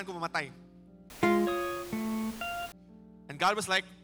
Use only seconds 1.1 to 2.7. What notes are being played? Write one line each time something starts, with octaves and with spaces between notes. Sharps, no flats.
G#3 F4 F5
C#5 D#6
A3
F5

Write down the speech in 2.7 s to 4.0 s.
And God was like,